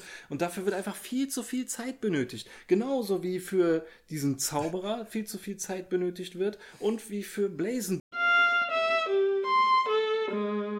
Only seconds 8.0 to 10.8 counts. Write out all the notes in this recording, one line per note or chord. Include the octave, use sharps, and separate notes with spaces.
F5
E5
G4
C6
A4
G#3